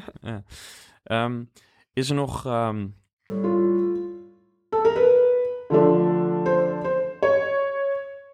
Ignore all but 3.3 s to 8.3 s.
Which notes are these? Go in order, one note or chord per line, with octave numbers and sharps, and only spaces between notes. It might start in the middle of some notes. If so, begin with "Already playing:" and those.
Already playing: A2 G3
F4
A4
A#4
B4
D3 F3 A3 D4
C5
C5
C#5